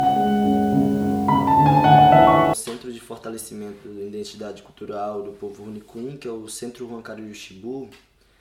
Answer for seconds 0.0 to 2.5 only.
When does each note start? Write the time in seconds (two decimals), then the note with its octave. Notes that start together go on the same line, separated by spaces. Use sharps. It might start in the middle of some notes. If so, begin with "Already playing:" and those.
Already playing: C#2 F#5
0.16 G#3
0.43 F#2
0.72 C#3
1.01 F#2
1.28 C#3 B5
1.47 A5
1.57 D2
1.66 G#5
1.84 D2 F#5
1.98 F#5
2.12 E3 E5
2.27 C#6